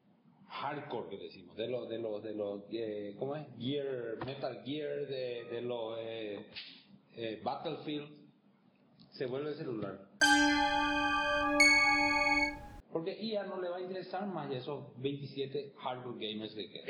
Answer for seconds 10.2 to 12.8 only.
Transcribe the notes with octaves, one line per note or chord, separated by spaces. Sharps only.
D4 G#5 G6
C#7